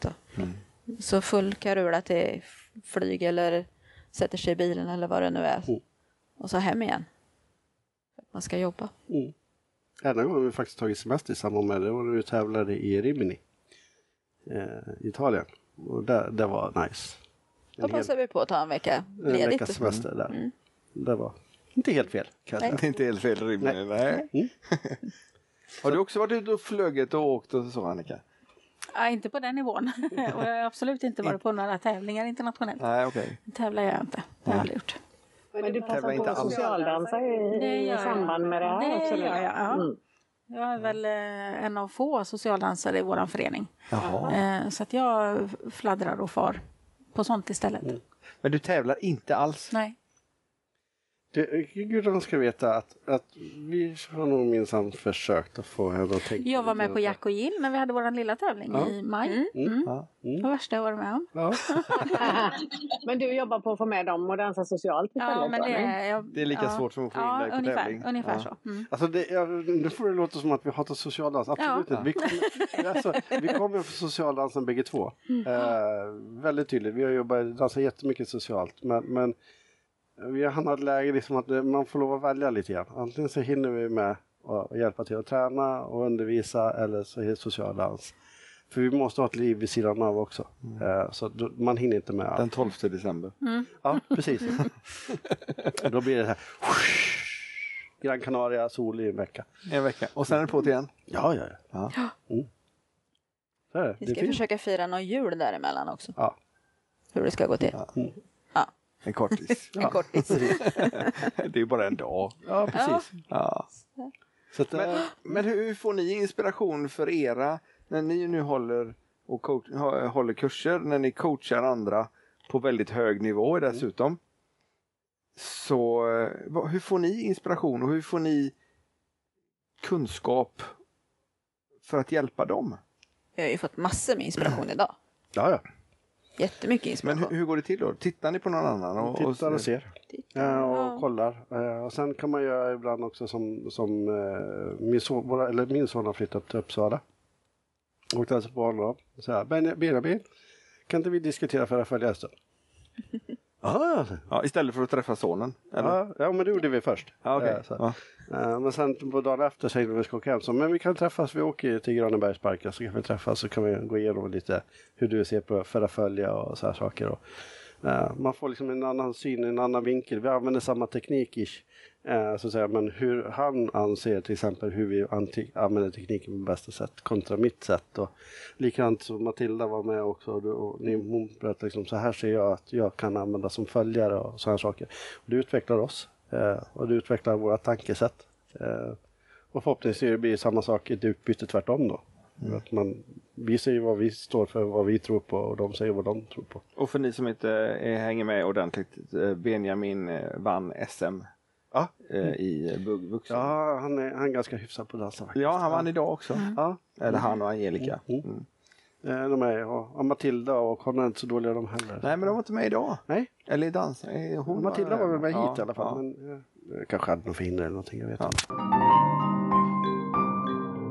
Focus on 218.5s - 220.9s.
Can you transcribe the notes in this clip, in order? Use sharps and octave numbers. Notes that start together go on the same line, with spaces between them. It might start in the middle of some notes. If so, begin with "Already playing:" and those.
Already playing: D6
G3 A#3 D#4
A5
A#5
D3 C6
G3 A#3 D#4
G3 C6
C4 G4 A#4
G3 D6
C4 G4 A#4
A2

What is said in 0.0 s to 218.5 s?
Och, Så full karula till flyg eller sätter sig i bilen eller vad det nu är. Mm. Och så hem igen. Man ska jobba. Enda gången vi faktiskt tagit semester i samband med det var när vi tävlade i Rimini. Eh, Italien. Och det, det var nice. Då En, hel, passar vi på att ta en vecka en ledigt. veckas semester där. Det var inte helt fel kan jag säga. Det är inte helt fel rimligt. Nej. Mm. Har du också varit ute och flugit och åkt och så Annika? Ja, inte på den nivån. och jag har absolut inte varit på några tävlingar internationellt. Nej, okej. Tävlar jag inte. Det har jag aldrig gjort. Men du passar på inte att socialdansa i, Det i jag. samband med det här Det också? gör jag, ja. Mm. Jag är väl eh, en av få socialdansare i vår förening. Jaha. Eh, Så att jag fladdrar och far på sånt istället. Men du tävlar inte alls? Nej. Det, gudarna ska veta att, att vi har nog minsann försökt att få henne att tänka. Jag var med på. Jack och Jill när vi hade vår lilla tävling Ja. i maj. Mm. Ja. Det var värsta jag varit med om. Ja. Men du jobbar på att få med dem och dansa socialt istället? Ja, men det är, jag, Det är lika ja. svårt som att få in dig på ungefär, tävling. Ungefär Ja. så. Mm. Alltså det, ja, nu får det låta som att vi hatar socialdans. Absolut Ja. inte. Vi kommer, alltså, vi kommer från socialdansen bägge två. Eh, väldigt tydligt. Vi har jobbat, dansat jättemycket socialt. Men, men vi har hamnat i ett läge liksom att det- man får lov att välja lite grann. Antingen så hinner vi med att hjälpa till att träna och undervisa eller så är det socialdans. För vi måste ha ett liv vid sidan av också. Eh, så man hinner inte med allt. Den 12 december. Ja, precis. Då blir det så här. Gran Canaria, sol i en vecka. En vecka. Och sen är det på igen. Ja, ja, ja. Ja. Mm. Så är det. Vi det är ska försöka fira någon jul däremellan också. Ja. Hur det ska gå till. Ja, En kortis. en kortis. det är bara en dag. ja, precis. Ja. Så att, Men, eh, men hur får ni inspiration för era, när ni nu håller, och coach, hå- håller kurser, när ni coachar andra på väldigt hög nivå dessutom. Så eh, hur får ni inspiration och hur får ni kunskap för att hjälpa dem? Vi har ju fått massor med inspiration idag. ja, ja. Jättemycket Men inspiration. hur, hur går det till då? Tittar ni på någon annan? Och, Tittar och ser. Eh, och Ja. kollar. Eh, och sen kan man göra ibland också som, som eh, min, son, våra, eller min son har flyttat till Uppsala. Och alltså på honom. Så här, "Ben- Benjamin, kan inte vi diskutera för att stund? Ja, istället för att träffa sonen? Ja, ja, men det gjorde vi först. Eh, så. Ja. Eh, Men sen på dagen efter så tänkte vi att vi ska åka hem. Så, men vi kan träffas, vi åker till Granebergsparken så kan vi träffas så kan vi gå igenom lite hur du ser på förra följa och så här saker. Och, Eh, man får liksom en annan syn, en annan vinkel. Vi använder samma teknik ish. Eh, så att säga, men hur han anser till exempel hur vi använder tekniken på bästa sätt kontra mitt sätt. Och likadant så Matilda var med också och, och hon berättade liksom så här ser jag att jag kan använda som följare och sådana saker. Och det utvecklar oss eh, och det utvecklar våra tankesätt. Och förhoppningsvis blir det samma sak i ett utbyte tvärtom då. Att man, vi säger vad vi står för, vad vi tror på och de säger vad de tror på. Och för ni som inte eh, hänger med ordentligt, eh, Benjamin eh, vann SM Ja, i bugg vuxen. ja han, är, han är ganska hyfsad på dansa faktiskt. Ja, han vann idag också. Ja, Eller han och Angelica. Mm. eh, de är, och, och Matilda och hon är inte så dåliga de heller. Nej, men de var inte med idag. Nej, Eller i dans. Hon Matilda var med hit ja, i alla fall. Ja, Men, kanske hade något förhinder eller någonting, jag vet ja, inte.